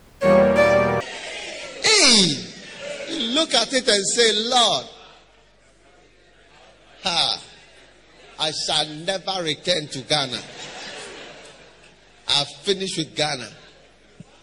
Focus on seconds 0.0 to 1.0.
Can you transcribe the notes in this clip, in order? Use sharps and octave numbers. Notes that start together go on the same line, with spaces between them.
E2 B2 G3 A#3 C#5
D5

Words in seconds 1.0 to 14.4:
Hey, look at it and say, Lord, Ha. I shall never return to Ghana. I've finished with Ghana.